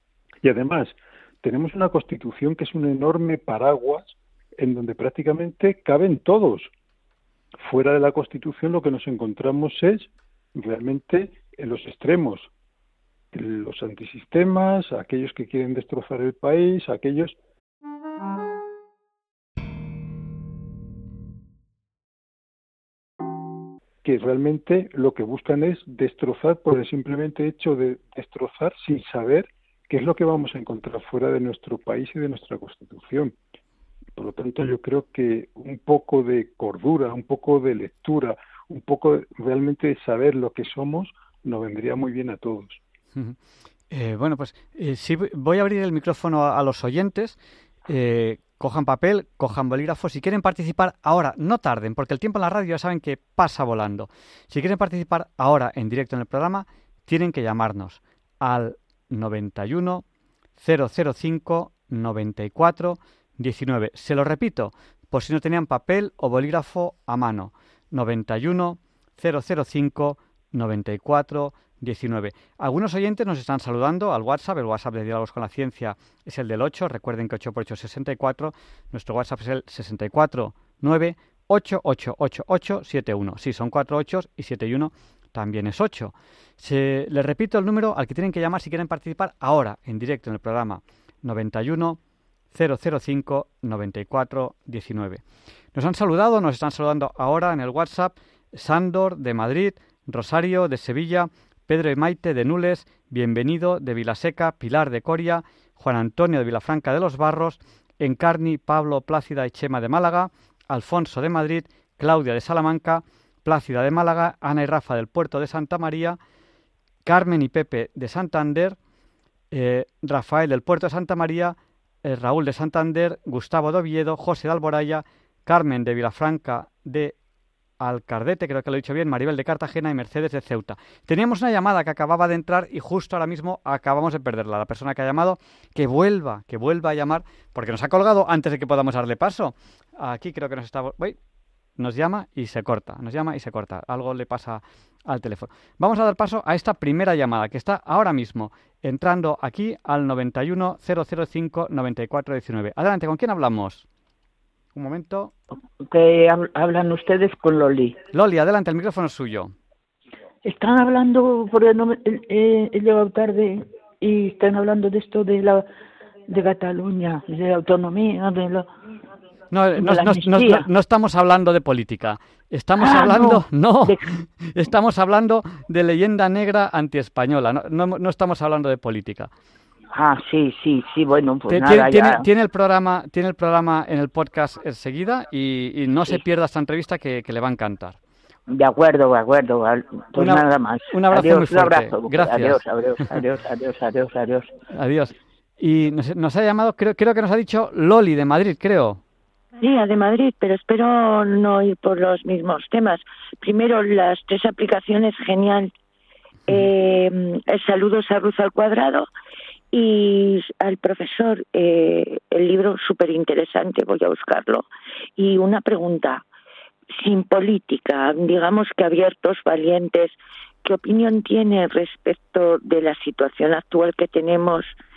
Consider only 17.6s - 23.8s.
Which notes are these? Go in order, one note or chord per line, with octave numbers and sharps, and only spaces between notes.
D4
D#4
G3
G#4
D#1 G#1 A#2
E3 C#4 E4 F#4